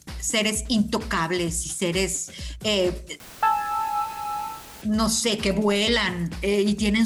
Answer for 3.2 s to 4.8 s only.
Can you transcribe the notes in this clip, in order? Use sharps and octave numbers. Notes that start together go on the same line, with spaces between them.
G#5 A5 E6